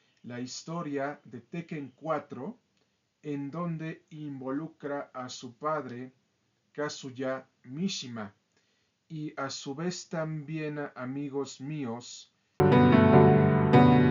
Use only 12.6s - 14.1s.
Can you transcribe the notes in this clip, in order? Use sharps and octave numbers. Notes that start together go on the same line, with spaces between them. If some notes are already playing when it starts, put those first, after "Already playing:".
Already playing: G2 D3 F#3
B2 B3
A3
G2 D3 F#3
G2 B2 D3 F#3 B3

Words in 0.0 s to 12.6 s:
la historia de Tekken 4 en donde involucra a su padre Kazuya Mishima y a su vez también amigos míos